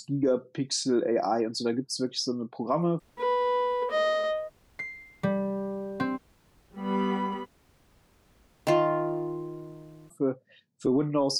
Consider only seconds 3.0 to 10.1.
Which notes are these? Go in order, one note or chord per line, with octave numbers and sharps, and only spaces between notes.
B4
D#5
C7
G3
C4
G3 B3 B5
D#3 F4